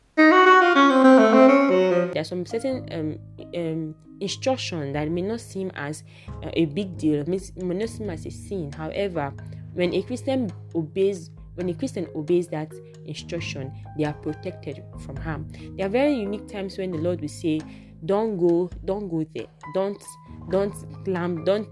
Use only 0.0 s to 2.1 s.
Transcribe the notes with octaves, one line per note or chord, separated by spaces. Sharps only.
D#4
F#4
F#4
F4
C#4
C4
C4
A3
C4
C#4
F#3
F3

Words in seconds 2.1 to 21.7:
there's some certain um, um, instruction that may not seem as uh, a big deal, may, may not seem as a sin. However, when a Christian obeys when a Christian obeys that instruction, they are protected from harm. There are very unique times when the Lord will say, Don't go, don't go there, don't don't climb, don't